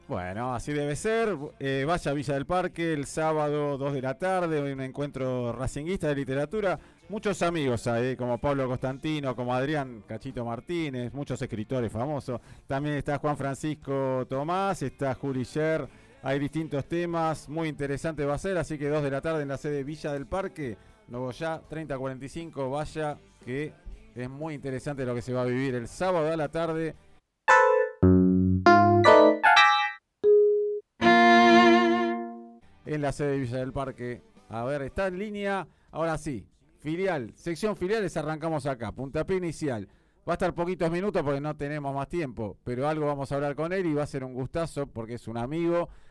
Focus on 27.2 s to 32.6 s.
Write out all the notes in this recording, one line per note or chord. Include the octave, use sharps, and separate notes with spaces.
A4 B4 C5 A5
F#2
G#2 F4
A3 D#4 B4 D5 B6
F5 F#5 G#5 A5
G#5 D6 E6 G6 A#6 B6
G#4
A#3 F4